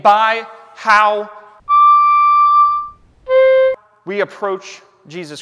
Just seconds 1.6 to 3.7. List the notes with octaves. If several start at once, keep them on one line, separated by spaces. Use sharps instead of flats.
D6
C5